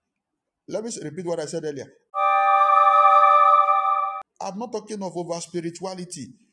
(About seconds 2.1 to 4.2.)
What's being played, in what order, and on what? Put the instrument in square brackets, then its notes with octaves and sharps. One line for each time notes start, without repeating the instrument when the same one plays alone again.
[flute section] D5 G5 D6 D#6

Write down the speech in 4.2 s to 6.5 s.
I'm not talking of over spirituality.